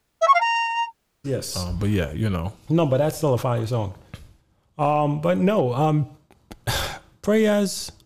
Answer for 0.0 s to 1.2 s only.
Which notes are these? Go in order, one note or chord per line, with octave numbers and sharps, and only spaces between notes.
E5
C#6
F5
A#5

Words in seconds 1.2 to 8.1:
yes. Um, but yeah, you know, No, but that's still a fire song. Um, but no, um, prayers,